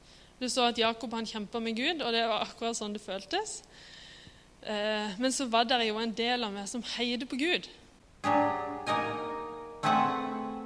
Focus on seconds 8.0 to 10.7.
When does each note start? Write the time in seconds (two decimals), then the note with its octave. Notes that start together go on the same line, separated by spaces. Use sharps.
8.24 F#3 D4 G4 G#4
8.87 A#3 D#4 A#4 D#5 G#5
9.83 A3 C4 G#4 B4 E5 F#5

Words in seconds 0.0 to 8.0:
Du så at Jakob han kjempa med Gud, og det var akkurat sånn det føltes. Eh, men så var det jo en del av meg som heide på Gud.